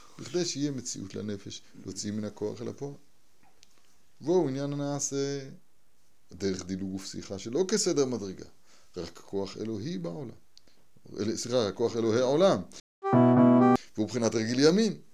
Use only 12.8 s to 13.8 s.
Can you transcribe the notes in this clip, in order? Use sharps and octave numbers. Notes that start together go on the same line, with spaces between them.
G4
B2 E4
B2 E4
G4